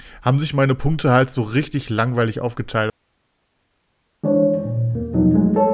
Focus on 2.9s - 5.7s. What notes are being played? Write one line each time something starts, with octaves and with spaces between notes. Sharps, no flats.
E3 G#3 D4 C5 C#5
A#2
E2 A#3
E2 B2 F3 F#3 D#4
F#3 G#3 A3
A4 C#5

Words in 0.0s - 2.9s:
haben sich meine Punkte halt so richtig langweilig aufgeteilt.